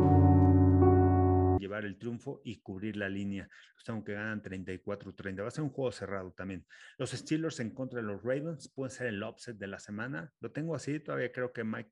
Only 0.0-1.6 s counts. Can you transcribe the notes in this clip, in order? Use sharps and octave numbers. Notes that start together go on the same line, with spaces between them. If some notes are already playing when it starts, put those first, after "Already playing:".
Already playing: F#2 D3 F#3 F#4
F#4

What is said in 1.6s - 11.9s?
llevar el triunfo y cubrir la línea. Los tengo que ganan 34-30. Va a ser un juego cerrado también. Los Steelers en contra de los Ravens puede ser el upset de la semana. Lo tengo así. Todavía creo que Mike